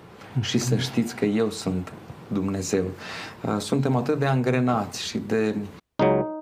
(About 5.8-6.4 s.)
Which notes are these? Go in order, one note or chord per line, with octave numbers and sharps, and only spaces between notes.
C#2 C#3 F#3 D#4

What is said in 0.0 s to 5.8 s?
și să știți că eu sunt Dumnezeu. Uh, suntem atât de angrenați și de